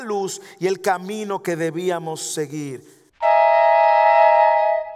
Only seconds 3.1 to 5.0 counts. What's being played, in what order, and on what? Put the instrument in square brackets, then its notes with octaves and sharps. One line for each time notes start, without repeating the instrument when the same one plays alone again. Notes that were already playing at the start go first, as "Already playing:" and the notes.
[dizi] D#5 [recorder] E5 [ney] G#5 [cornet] A#5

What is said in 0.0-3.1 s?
luz y el camino que debíamos seguir.